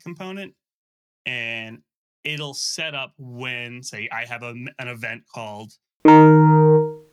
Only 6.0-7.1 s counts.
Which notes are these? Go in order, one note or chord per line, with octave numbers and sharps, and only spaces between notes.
D#3 A#4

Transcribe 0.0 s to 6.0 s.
component. And it'll set up when, say, I have a, an event called